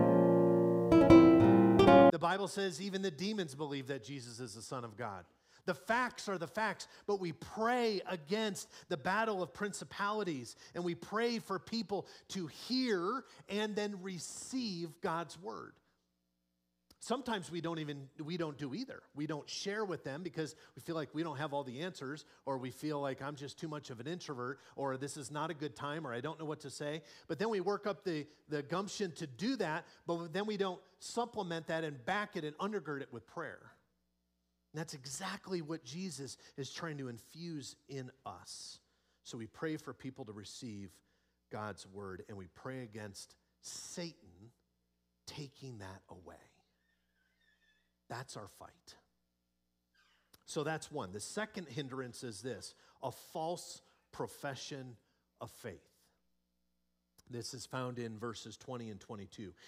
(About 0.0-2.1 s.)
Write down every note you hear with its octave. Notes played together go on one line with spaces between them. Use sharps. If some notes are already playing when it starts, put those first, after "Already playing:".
Already playing: A#2 F3 G#3 A#3 C#4
E4
C#4
C4 E4
A#2 G3
G4
C#4 F4